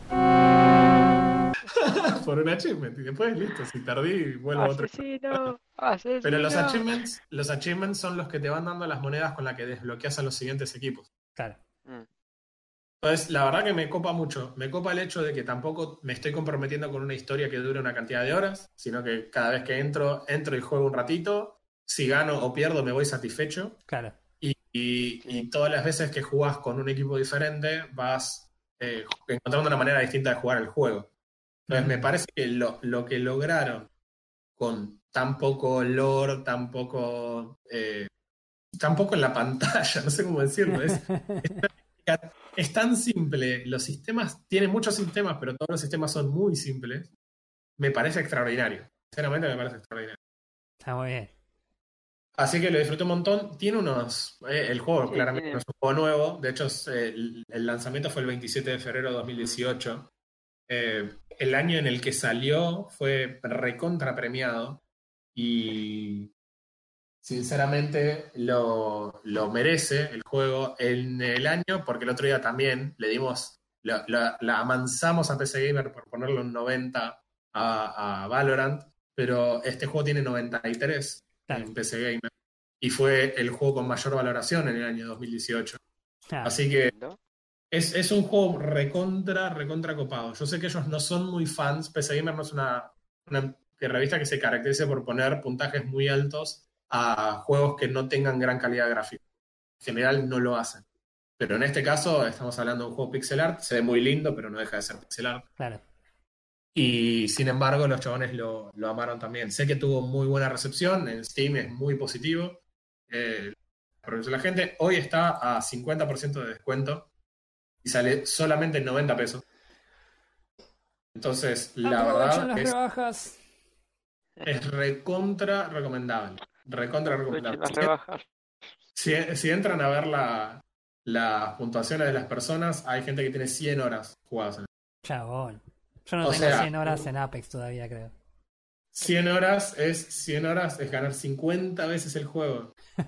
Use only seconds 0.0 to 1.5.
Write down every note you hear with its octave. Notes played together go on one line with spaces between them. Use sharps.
C3 F#3 C4 F#4